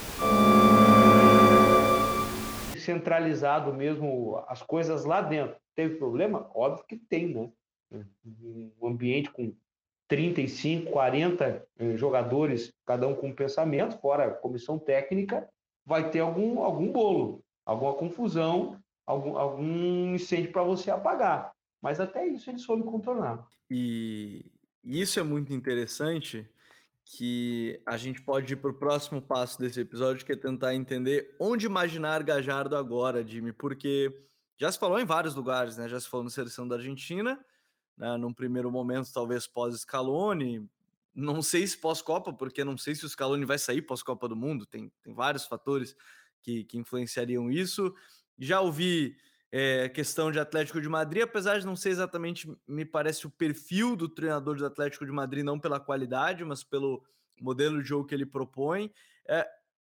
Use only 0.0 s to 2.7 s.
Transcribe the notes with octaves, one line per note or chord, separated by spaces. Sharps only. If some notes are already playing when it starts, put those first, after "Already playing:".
D2 A2 C#3 F#3 G#3 D6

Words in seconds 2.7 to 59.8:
centralizado mesmo as coisas lá dentro. Teve problema? Óbvio que tem, né? Um ambiente com 35, 40 eh, jogadores, cada um com um pensamento, fora comissão técnica, vai ter algum, algum bolo, alguma confusão, algum, algum incêndio para você apagar. Mas até isso ele soube contornar. E isso é muito interessante, que a gente pode ir para o próximo passo desse episódio, que é tentar entender onde imaginar Gajardo agora, Jimmy, porque já se falou em vários lugares, né? Já se falou na seleção da Argentina, né? num primeiro momento, talvez pós-Scaloni, não sei se pós-Copa, porque não sei se o Scaloni vai sair pós-Copa do Mundo, tem, tem vários fatores que, que influenciariam isso. Já ouvi é, questão de Atlético de Madrid, apesar de não ser exatamente, me parece, o perfil do treinador do Atlético de Madrid, não pela qualidade, mas pelo modelo de jogo que ele propõe. É,